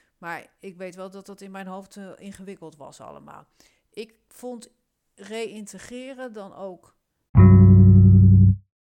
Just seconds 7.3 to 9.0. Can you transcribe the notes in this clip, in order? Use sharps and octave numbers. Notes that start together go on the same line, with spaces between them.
C2 G2 F#3